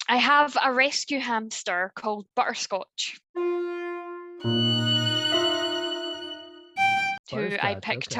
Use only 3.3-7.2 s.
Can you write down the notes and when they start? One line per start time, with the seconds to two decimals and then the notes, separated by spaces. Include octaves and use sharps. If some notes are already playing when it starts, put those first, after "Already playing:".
3.36 F4
4.44 A#2 D#4 F#6
5.32 F4 E5
6.78 G5